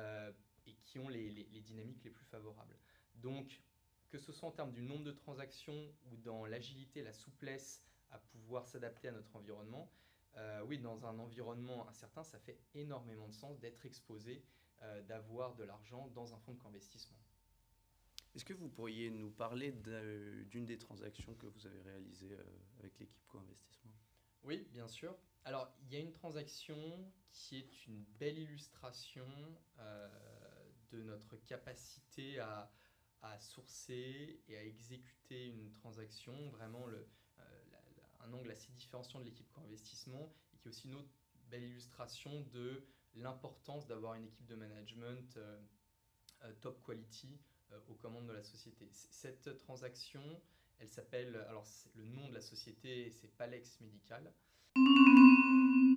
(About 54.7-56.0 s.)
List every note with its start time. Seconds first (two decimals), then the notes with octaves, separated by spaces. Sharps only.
54.76 C4
54.86 C#4
54.96 C4
55.07 B3
55.17 C4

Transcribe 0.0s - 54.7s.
et qui ont les, dynamiques les plus favorables. Donc, que ce soit en termes du nombre de transactions ou dans l'agilité, la souplesse à pouvoir s'adapter à notre environnement, euh, oui, dans un environnement incertain, ça fait énormément de sens d'être exposé, euh, d'avoir de l'argent dans un fonds d'investissement. Est-ce que vous pourriez nous parler d'une des transactions que vous avez réalisées euh, avec l'équipe co-investissement? Oui, bien sûr. Alors, il y a une transaction qui est une belle illustration de notre capacité à, sourcer et à exécuter une transaction, vraiment euh, un angle assez différenciant de l'équipe co-investissement qui est aussi une autre belle illustration de l'importance d'avoir une équipe de management euh, euh, top quality aux commandes de la société. Cette transaction, elle s'appelle, alors le nom de la société, c'est Palex Medical.